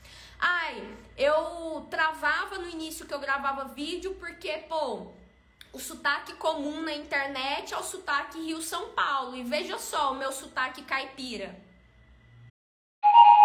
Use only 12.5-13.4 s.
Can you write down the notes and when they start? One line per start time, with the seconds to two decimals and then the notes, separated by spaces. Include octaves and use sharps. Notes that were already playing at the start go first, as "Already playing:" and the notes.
13.03 G#5
13.13 A#5
13.24 G#5